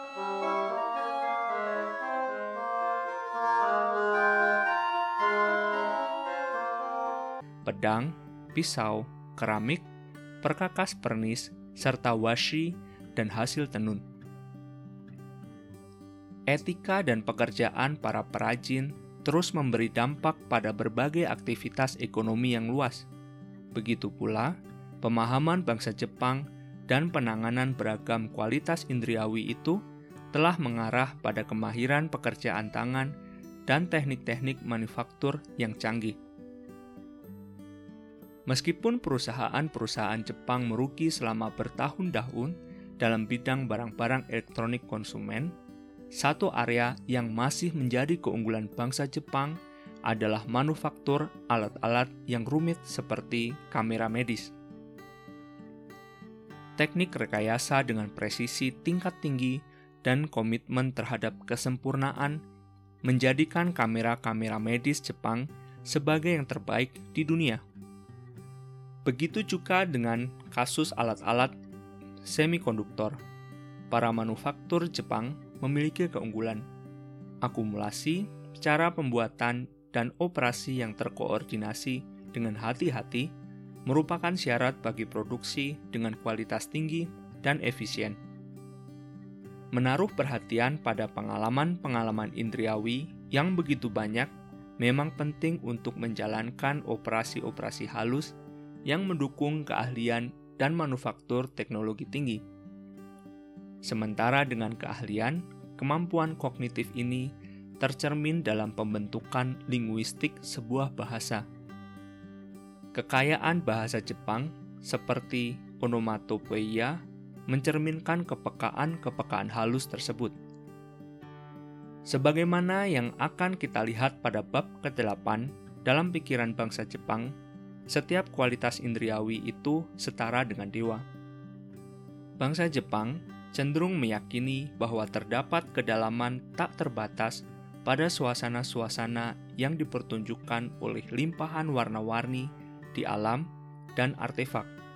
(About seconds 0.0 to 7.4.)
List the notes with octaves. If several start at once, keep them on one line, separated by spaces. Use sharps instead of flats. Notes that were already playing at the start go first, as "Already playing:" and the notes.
Already playing: C#4 E6
G3
E4 C#6
A#3
A#5
C#4 G#5
A#3 F5
G#3 E5
C#5
E4 E5
C#5
C4 C5
G#3
A#3
F4
F4 A#4
A#4
A#3
A#4
G#3 G#4
G#3
G#4
F4 G5
F4
F4 A#5
F4
G#3 C6
E4
C#4 A#5
C#4
F4 C5
A#3 C5
C5
C4 A#4
F4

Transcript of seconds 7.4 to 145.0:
pedang, pisau, keramik, perkakas pernis, serta washi dan hasil tenun etika dan pekerjaan para perajin terus memberi dampak pada berbagai aktivitas ekonomi yang luas. Begitu pula, pemahaman bangsa Jepang dan penanganan beragam kualitas indriawi itu telah mengarah pada kemahiran pekerjaan tangan dan teknik-teknik manufaktur yang canggih. Meskipun perusahaan-perusahaan Jepang merugi selama bertahun-tahun dalam bidang barang-barang elektronik konsumen, satu area yang masih menjadi keunggulan bangsa Jepang adalah manufaktur alat-alat yang rumit seperti kamera medis. Teknik rekayasa dengan presisi tingkat tinggi dan komitmen terhadap kesempurnaan menjadikan kamera-kamera medis Jepang sebagai yang terbaik di dunia. Begitu juga dengan kasus alat-alat semikonduktor. Para manufaktur Jepang memiliki keunggulan. Akumulasi, cara pembuatan, dan operasi yang terkoordinasi dengan hati-hati merupakan syarat bagi produksi dengan kualitas tinggi dan efisien. Menaruh perhatian pada pengalaman-pengalaman indriawi yang begitu banyak memang penting untuk menjalankan operasi-operasi halus yang mendukung keahlian dan manufaktur teknologi tinggi. Sementara dengan keahlian, kemampuan kognitif ini tercermin dalam pembentukan linguistik sebuah bahasa. Kekayaan bahasa Jepang seperti onomatopoeia mencerminkan kepekaan-kepekaan halus tersebut. Sebagaimana yang akan kita lihat pada bab ke-8 dalam pikiran bangsa Jepang, setiap kualitas indriawi itu setara dengan dewa. Bangsa Jepang cenderung meyakini bahwa terdapat kedalaman tak terbatas pada suasana-suasana yang dipertunjukkan oleh limpahan warna-warni di alam dan artefak,